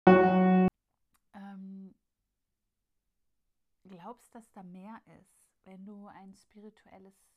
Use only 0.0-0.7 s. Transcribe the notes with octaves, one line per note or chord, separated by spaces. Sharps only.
F#3 F#4